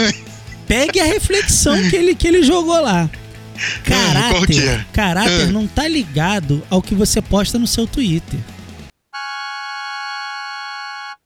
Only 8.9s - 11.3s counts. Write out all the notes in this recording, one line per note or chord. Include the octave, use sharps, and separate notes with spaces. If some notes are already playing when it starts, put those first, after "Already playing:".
G#5 C#6 F6 F#6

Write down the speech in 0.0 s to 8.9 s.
Pegue a reflexão que ele, que ele jogou lá. Caráter, é? caráter Ah. não tá ligado ao que você posta no seu Twitter.